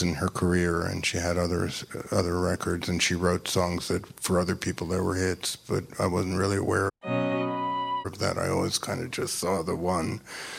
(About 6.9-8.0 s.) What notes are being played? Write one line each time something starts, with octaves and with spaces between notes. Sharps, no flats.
B2 F#3 C#4 D#5
B5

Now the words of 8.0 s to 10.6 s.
of that. I always kind of just saw the one